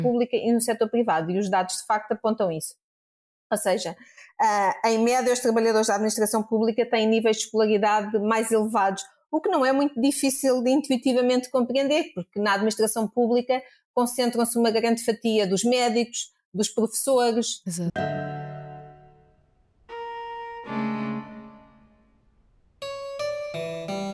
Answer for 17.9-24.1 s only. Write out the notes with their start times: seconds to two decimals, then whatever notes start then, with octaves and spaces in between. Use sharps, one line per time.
17.96 D3 F#3 D#5 E5 F#5 G6
19.89 A#4
20.66 C#3 G#3 A3 D4
22.82 C#5
23.20 D5
23.54 E3
23.88 G3